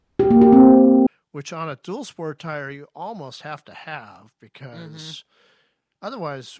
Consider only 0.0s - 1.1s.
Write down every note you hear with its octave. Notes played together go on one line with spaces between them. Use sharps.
G4
A#3
G4
C4